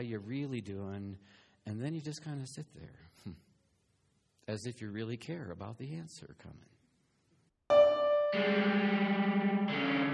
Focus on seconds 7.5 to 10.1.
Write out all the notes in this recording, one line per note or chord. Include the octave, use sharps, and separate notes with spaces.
D5
G3 G#3
D3 C#4